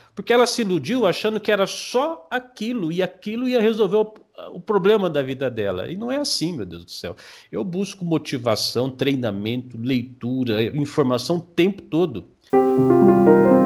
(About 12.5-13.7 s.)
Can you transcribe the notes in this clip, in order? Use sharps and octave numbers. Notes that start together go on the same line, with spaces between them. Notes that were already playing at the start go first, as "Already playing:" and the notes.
C4 G4
C3
F4
G3
F4
D#4 A#4
C5
C4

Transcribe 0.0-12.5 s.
Porque ela se iludiu achando que era só aquilo, e aquilo ia resolver o, o problema da vida dela. E não é assim, meu Deus do céu. Eu busco motivação, treinamento, leitura, informação o tempo todo.